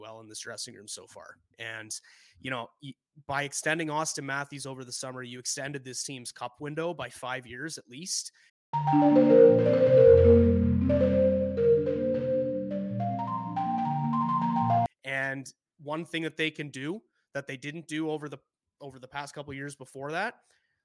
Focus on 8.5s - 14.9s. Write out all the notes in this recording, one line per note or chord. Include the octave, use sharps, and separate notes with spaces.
D3 A#5
G5
D4
D5
A#3 C5
F3 A#4
A#2
C5
C4 D5
C5
C3 C5
A#4
F2
A#4
A#3
G3
C3
C4
D5
G3 C5
C3
C4
D3 A#4
D4
C5
A#3
C3 C5
D4
G3
G3 D5
A#2
F5
C4
A#5
F3 C6
D4
G5
A#3
G5
D3 A#5
A#3
C6
F3 A#5
C6
A#3 A#5
A#2 G5
F5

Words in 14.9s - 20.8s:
And one thing that they can do that they didn't do over the over the past couple years before that